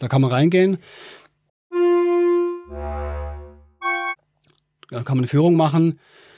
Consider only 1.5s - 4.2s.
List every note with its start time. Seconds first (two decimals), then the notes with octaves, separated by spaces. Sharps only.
1.73 F4
2.66 D2
3.83 F4 G5 C#6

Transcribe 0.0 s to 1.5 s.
Da kann man reingehen,